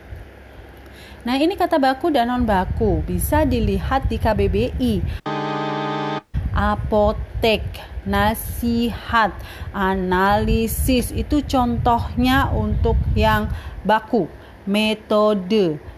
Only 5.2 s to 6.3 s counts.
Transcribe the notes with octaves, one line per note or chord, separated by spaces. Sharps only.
D3 G#3 D#4 G4 A4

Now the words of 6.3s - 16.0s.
apotek, nasihat, analisis. Itu contohnya untuk yang baku, metode,